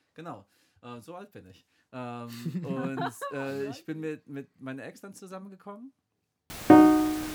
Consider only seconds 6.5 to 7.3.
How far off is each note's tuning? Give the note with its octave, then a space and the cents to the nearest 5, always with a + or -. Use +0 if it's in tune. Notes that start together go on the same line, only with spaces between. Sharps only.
D#4 -15 F#4 +0